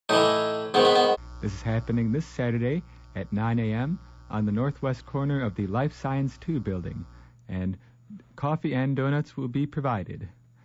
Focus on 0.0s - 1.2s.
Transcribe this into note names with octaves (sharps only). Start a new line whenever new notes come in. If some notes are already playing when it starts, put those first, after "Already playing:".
A2 E3 D#4
G#2 D#3 B3
B3
B3